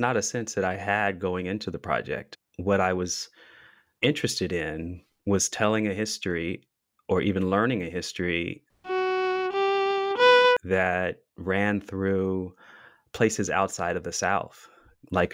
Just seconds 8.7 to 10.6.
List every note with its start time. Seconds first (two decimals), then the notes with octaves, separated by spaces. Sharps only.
8.87 F#4
9.52 G4
10.18 B4